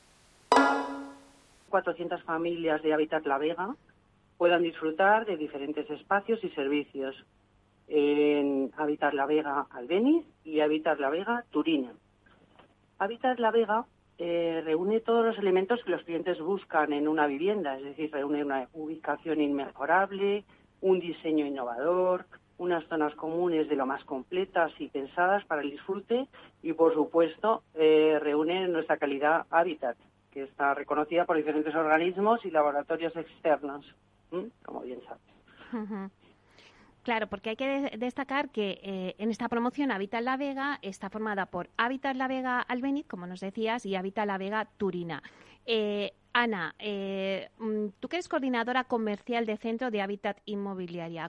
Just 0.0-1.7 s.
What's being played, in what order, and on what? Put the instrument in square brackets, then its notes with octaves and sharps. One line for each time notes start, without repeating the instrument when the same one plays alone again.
[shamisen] C#4 B5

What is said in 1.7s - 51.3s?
400 familias de Hábitat La Vega puedan disfrutar de diferentes espacios y servicios en Habitar la Vega Albeniz y Habitar la Vega Turina. Habitar la Vega eh, reúne todos los elementos que los clientes buscan en una vivienda, es decir, reúne una ubicación inmejorable, un diseño innovador, unas zonas comunes de lo más completas y pensadas para el disfrute y, por supuesto, eh, reúne nuestra calidad hábitat, que está reconocida por diferentes organismos y laboratorios externos como bien sabes. Claro, porque hay que destacar que eh, en esta promoción Habitat La Vega está formada por Habitat La Vega Albeniz, como nos decías, y Habitat La Vega Turina. Eh, Ana, eh, mm, tú que eres coordinadora comercial de Centro de Hábitat Inmobiliaria,